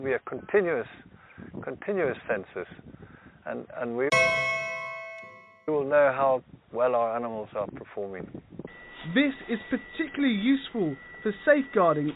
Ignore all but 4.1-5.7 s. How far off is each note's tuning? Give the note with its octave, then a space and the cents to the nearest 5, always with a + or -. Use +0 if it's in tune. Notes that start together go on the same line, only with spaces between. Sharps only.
C5 -25 E5 +0 C#6 -25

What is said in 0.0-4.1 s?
be a continuous, continuous census, and, and we